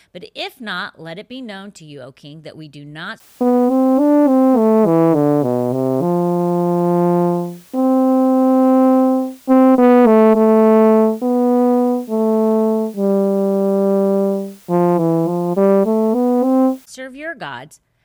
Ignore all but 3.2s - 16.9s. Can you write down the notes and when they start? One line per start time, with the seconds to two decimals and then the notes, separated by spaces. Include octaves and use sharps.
3.41 B3
3.70 C4
3.99 D4
4.28 C4
4.57 A3
4.86 E3
5.15 D3
5.43 B2
5.73 C3
6.02 F3
7.75 C4
9.49 C4
9.78 B3
10.07 A3
10.36 A3
11.23 B3
12.10 A3
12.96 G3
14.70 F3
14.99 E3
15.28 F3
15.57 G3
15.86 A3
16.14 B3
16.44 C4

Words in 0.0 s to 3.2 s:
But if not, let it be known to you, O king, that we do not